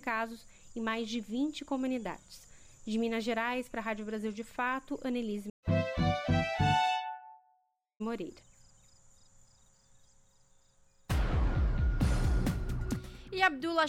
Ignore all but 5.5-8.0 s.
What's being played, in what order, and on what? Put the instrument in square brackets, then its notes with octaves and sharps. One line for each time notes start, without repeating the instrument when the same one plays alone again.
[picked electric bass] G2 E3 B3 [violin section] C5 E5
[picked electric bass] G1 F#2 E3 B3 [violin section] D5 F#5
[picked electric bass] G1 F#2 E3 B3 [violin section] E5 G5
[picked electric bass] A1 G2 D3 A3 [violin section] F#5 A5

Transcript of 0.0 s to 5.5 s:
casos e mais de 20 comunidades. De Minas Gerais, para a Rádio Brasil de Fato, Annelise